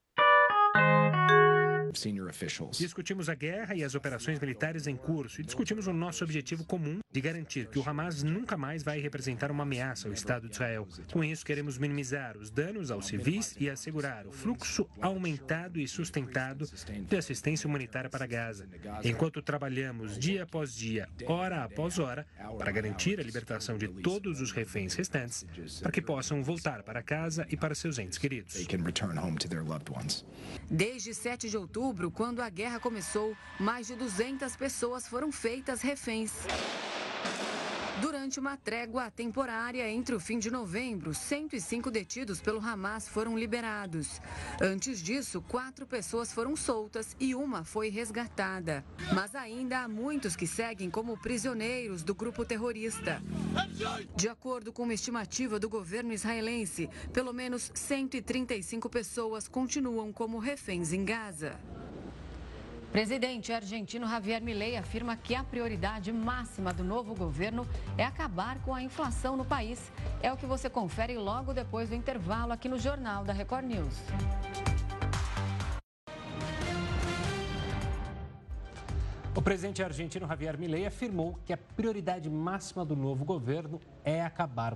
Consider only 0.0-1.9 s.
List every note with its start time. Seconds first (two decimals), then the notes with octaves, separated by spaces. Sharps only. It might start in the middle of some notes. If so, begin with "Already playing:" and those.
0.18 B4 D5
0.50 G#4
0.75 D#3 G#3 C5
1.13 F#4
1.29 G#4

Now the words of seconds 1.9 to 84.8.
Discutimos a guerra e as operações militares em curso e discutimos o nosso objetivo comum de garantir que o Hamas nunca mais vai representar uma ameaça ao Estado de Israel. Com isso, queremos minimizar os danos aos civis e assegurar o fluxo aumentado e sustentado de assistência humanitária para Gaza, enquanto trabalhamos dia após dia, hora após hora, para garantir a libertação de todos os reféns restantes para que possam voltar para casa e para seus entes queridos. Desde 7 de outubro, quando a guerra começou, mais de 200 pessoas foram feitas reféns. Durante uma trégua temporária entre o fim de novembro, 105 detidos pelo Hamas foram liberados. Antes disso, quatro pessoas foram soltas e uma foi resgatada. Mas ainda há muitos que seguem como prisioneiros do grupo terrorista. De acordo com uma estimativa do governo israelense, pelo menos 135 pessoas continuam como reféns em Gaza. Presidente argentino Javier Milei afirma que a prioridade máxima do novo governo é acabar com a inflação no país. É o que você confere logo depois do intervalo aqui no Jornal da Record News. O presidente argentino Javier Milei afirmou que a prioridade máxima do novo governo é acabar